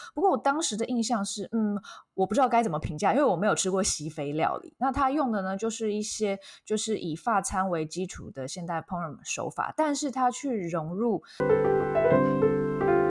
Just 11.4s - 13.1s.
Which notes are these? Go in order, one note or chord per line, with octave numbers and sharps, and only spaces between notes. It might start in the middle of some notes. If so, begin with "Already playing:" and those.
Already playing: D3 G3 C4 G4 B4 C5
A4
G4
G4
E5
B4
D3 G3 C4 C5
A4
G4
F4